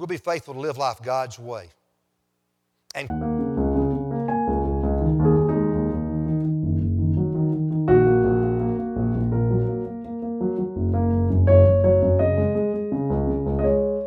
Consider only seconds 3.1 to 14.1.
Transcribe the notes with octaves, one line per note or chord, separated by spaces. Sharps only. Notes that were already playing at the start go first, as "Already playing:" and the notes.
Already playing: D#2 F#5
A#3
C#3
C#2
C#3
C#3
A#3
A#3 G#5
C#2
C#2
C#2
D#3
D#2
G#4
D#2
D#4
G#3
D#2
D#2
D#3
D#3
D#3
F#1
F#1
D#3
F#3
D#3
D#3
D#3
A#1 F#4
A#3
A#1
A#3
A#3
A#3
A#1
A#1
A#2 A#4
F#3
A#3
A#3
A#3
A#3
F#3
F#3
F#1
A#3
F#1
F#2
F#1 C#5
F#1
F#3 C#5
F#2
C#3 D#5
G#3
G#3
G#3
C#3
C#2
C#3
C#2
D#5
G#3 C#5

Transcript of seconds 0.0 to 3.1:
we'll be faithful to live life God's way and